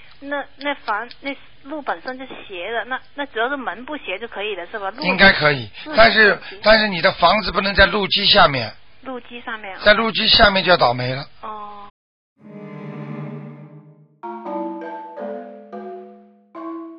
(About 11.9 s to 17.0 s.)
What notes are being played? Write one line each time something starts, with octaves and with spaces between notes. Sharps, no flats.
D3 D#3 G3 G#3 A#3
A3 F4 A#5
G3 B3 D#4 E4 D5 A5
B4 E5 A5
G#3 B3 A4 C5 D5
G#3 F#4 B4
E4 E5 C#6